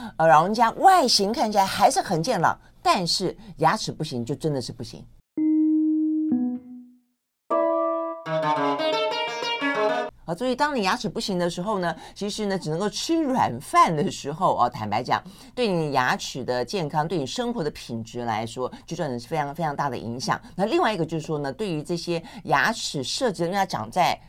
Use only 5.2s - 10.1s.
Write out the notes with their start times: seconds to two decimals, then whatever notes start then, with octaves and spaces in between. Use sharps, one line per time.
5.38 D#4
6.32 B3
7.50 E4 D5 E5
8.26 D#3
8.42 D3
8.56 C#3
8.79 D#4
8.92 A4
9.11 A#4
9.27 A#3
9.42 A#4
9.61 C#4
9.75 G#3
9.89 A#3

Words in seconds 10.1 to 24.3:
啊，所以当你牙齿不行的时候呢，其实呢，只能够吃软饭的时候，哦，坦白讲，对你牙齿的健康，对你生活的品质来说，就算是非常非常大的影响。那另外一个就是说呢，对于这些牙齿设计，因为它长在。